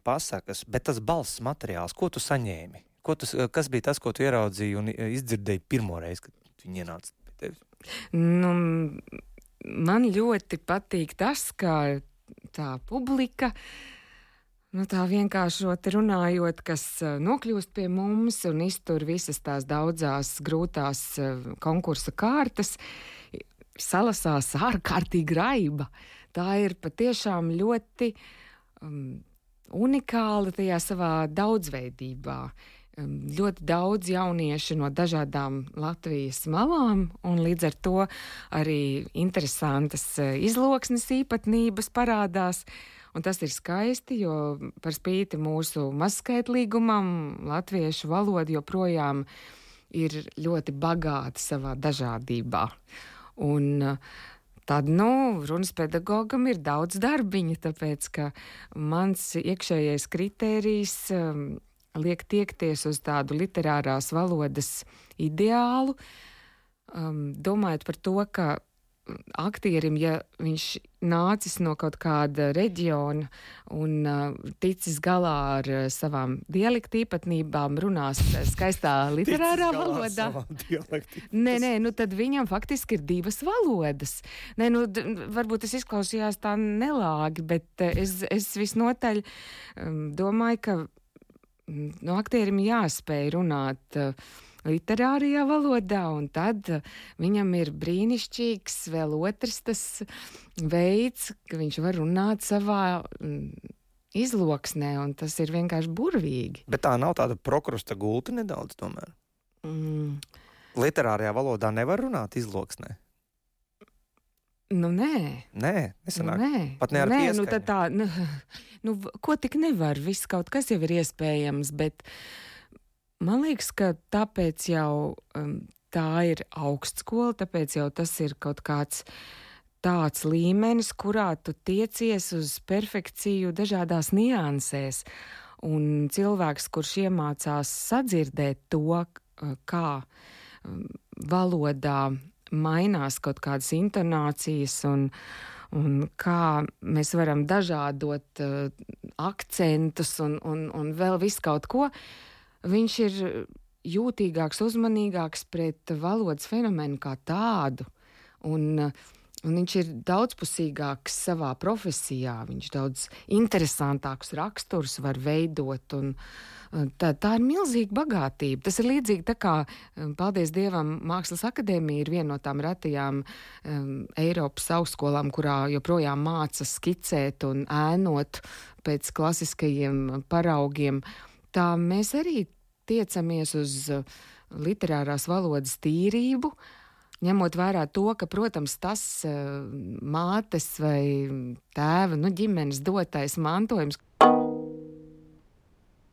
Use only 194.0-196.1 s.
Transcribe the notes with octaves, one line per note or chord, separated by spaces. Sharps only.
D#3 B3